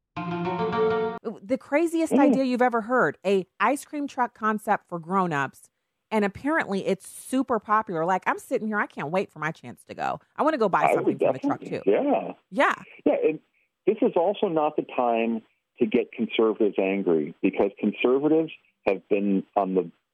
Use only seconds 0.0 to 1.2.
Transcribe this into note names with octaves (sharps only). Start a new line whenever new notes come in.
F3 D#4
F#4
F3 F4
F#3 F#4
A#3 A4
A#3 A4
A#3